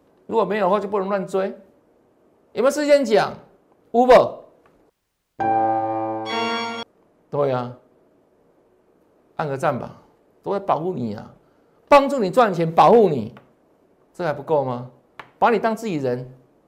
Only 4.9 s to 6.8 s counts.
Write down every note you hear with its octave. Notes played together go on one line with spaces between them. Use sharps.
A2 G5
A#3 C#6